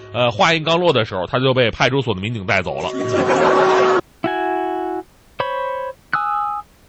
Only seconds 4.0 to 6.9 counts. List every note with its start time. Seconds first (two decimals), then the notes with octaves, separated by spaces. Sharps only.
4.24 E4 F#4 G#5
5.40 C5 C#5 B5
6.13 G#5 D#6 E6 F#6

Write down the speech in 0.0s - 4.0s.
呃，话音刚落的时候，他就被派出所的民警带走了。